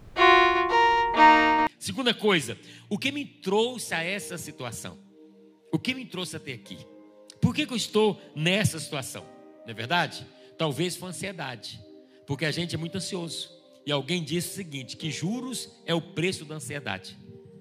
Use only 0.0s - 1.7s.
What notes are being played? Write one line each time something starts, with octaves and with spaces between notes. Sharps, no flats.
F4 F#4
A#4
A#3 D#4